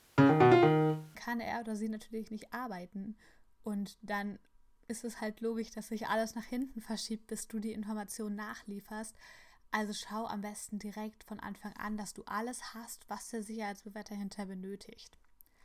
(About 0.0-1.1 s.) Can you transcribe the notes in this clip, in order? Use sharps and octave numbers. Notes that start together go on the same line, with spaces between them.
C#3
D#3
B2
F4
D#3